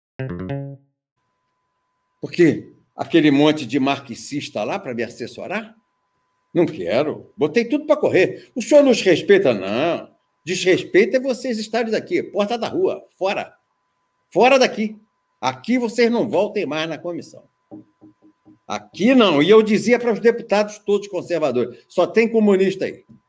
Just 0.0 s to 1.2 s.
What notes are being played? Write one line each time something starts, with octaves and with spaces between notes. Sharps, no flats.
C3
F2
F#2
C#3